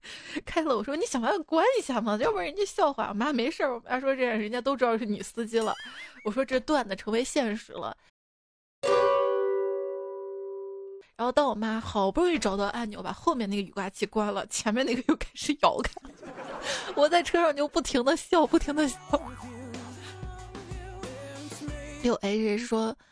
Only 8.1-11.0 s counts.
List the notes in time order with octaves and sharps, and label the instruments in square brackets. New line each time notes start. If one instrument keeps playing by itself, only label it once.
[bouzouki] G4 B4 C#5